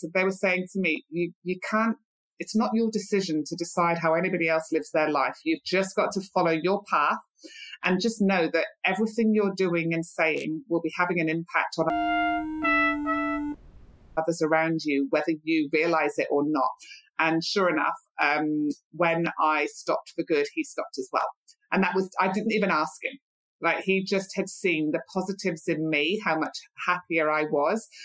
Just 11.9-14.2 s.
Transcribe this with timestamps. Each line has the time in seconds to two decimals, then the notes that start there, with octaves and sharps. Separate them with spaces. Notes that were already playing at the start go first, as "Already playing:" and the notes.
Already playing: D#4 F5
12.63 D4 E5
13.06 E5